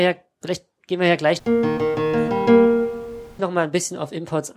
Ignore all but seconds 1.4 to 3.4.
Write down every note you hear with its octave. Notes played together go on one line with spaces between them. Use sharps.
A#3
D#3
D#3
D#3
A#3
G3
A#3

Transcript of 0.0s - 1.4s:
ja, vielleicht gehen wir ja gleich